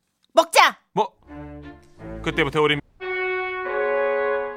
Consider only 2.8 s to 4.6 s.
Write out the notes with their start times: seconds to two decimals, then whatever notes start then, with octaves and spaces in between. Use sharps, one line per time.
3.02 F#4
3.66 B3 G#4 C5 C#5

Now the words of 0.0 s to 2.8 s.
먹자. 뭐 그때부터 우린